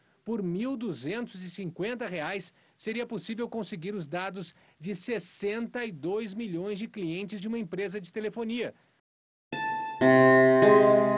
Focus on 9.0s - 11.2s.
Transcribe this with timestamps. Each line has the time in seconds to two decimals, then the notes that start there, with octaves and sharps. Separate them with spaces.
9.53 A5
10.01 C3
10.62 G#3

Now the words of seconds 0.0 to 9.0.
Por R$ 1.250 seria possível conseguir os dados de 62 milhões de clientes de uma empresa de telefonia.